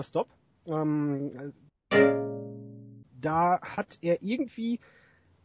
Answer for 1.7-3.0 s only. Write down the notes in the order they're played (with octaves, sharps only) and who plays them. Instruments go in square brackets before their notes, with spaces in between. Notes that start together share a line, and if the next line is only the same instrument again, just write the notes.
[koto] A#2 C#3 G#3 A#4 D5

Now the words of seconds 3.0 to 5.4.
da hat er irgendwie